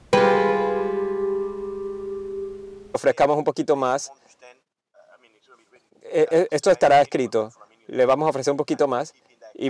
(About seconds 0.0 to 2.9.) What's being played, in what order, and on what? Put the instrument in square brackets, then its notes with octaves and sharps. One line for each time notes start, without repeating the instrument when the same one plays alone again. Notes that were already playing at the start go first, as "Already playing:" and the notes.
[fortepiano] G3 [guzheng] G#3 F4 [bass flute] G4 [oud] B4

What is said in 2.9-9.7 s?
ofrezcamos un poquito más. Eh, eh, esto estará escrito. Le vamos a ofrecer un poquito más y